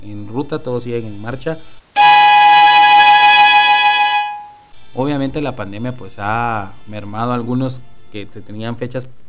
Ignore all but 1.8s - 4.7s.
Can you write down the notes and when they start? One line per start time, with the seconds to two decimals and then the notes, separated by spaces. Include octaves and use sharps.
1.97 G#5 B5